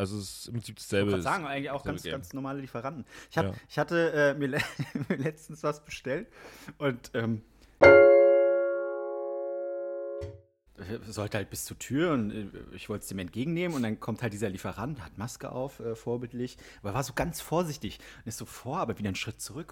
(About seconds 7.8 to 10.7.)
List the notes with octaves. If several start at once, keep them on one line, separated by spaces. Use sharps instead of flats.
F4 G#4 C#5 F6 C7